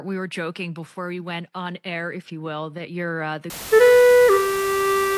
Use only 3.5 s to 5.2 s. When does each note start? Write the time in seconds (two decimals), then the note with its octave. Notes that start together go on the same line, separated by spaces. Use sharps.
3.73 A4
3.80 B4
4.29 G4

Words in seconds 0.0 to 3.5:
we were joking before we went on air, if you will, that you're uh, the